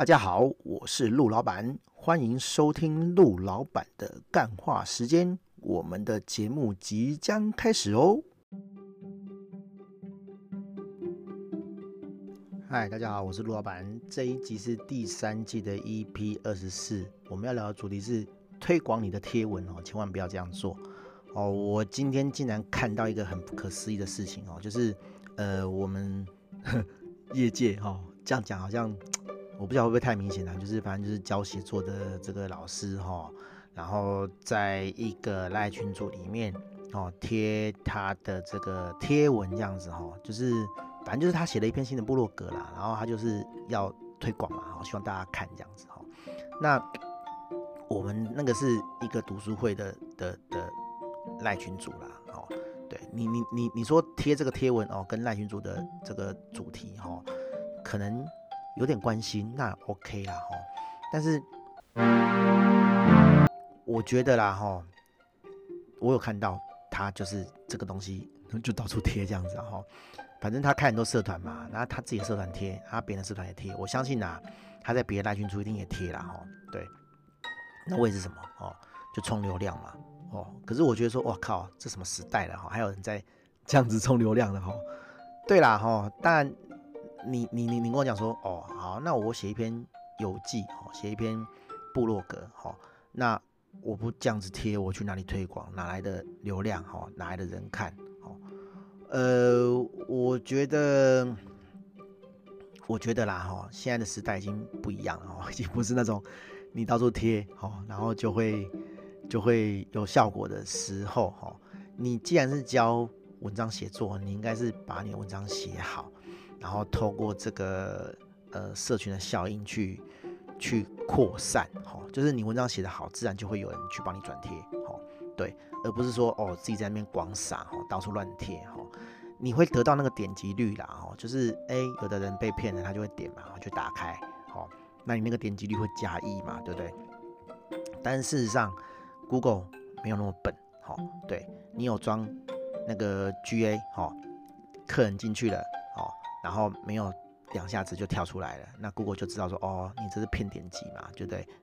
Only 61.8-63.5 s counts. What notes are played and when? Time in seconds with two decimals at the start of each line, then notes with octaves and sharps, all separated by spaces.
61.95 A#2 G3 A#3
63.04 F2 D3 F3 A3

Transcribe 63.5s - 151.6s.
我觉得啦哈，我有看到他就是这个东西就到处贴这样子哈。反正他开很多社团嘛，然后他自己的社团贴，他别人的社团也贴。我相信呐，他在别的赖群组一定也贴啦哈。对，那为是什么哦？就冲流量嘛哦。可是我觉得说，哇靠，这什么时代了哈？还有人在这样子冲流量的哈？对啦哈，当然你你你你跟我讲说哦好，那我写一篇。游记哦，写一篇部落格哈，那我不这样子贴，我去哪里推广？哪来的流量哈？哪来的人看？哦，呃，我觉得，我觉得啦哈，现在的时代已经不一样了哦，已经不是那种你到处贴哈，然后就会就会有效果的时候哈。你既然是教文章写作，你应该是把你的文章写好，然后透过这个。呃，社群的效应去去扩散，哈，就是你文章写得好，自然就会有人去帮你转贴，哈，对，而不是说哦自己在那边广撒，哈，到处乱贴，哈，你会得到那个点击率啦，哈，就是哎，有的人被骗了，他就会点嘛，就打开，好，那你那个点击率会加一嘛，对不对？但事实上，Google 没有那么笨，哈，对，你有装 那个 GA，哈，客人进去了，哦，然后没有。两下子就跳出来了，那 Google 就知道说，哦，你这是骗点击嘛，对不对？